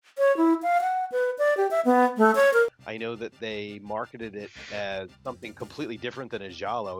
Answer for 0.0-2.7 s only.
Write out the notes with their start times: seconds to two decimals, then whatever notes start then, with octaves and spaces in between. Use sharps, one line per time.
0.18 C#5
0.37 E4
0.63 F5
0.82 F#5
1.12 B4
1.38 D5
1.57 G4
1.71 E5
1.85 B3
2.18 A3
2.35 C#5
2.53 A#4